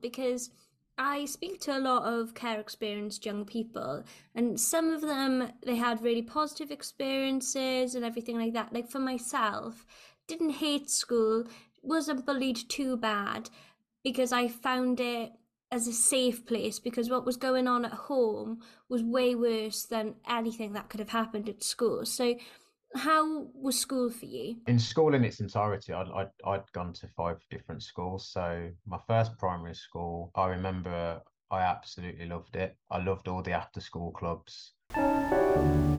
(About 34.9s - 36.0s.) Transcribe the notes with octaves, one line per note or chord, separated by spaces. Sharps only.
C#4 D#4 A5
E4 F#4 G4 C#5 D5 F#5
D#2 D3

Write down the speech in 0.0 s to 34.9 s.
Because I speak to a lot of care experienced young people, and some of them they had really positive experiences and everything like that. Like for myself, didn't hate school, wasn't bullied too bad because I found it as a safe place because what was going on at home was way worse than anything that could have happened at school. So how was school for you? In school in its entirety, I'd, I'd I'd gone to five different schools. So my first primary school, I remember I absolutely loved it. I loved all the after school clubs.